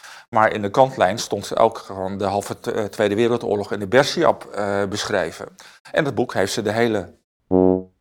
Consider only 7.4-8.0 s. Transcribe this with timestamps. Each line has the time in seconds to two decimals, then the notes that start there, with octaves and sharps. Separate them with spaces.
7.51 F#2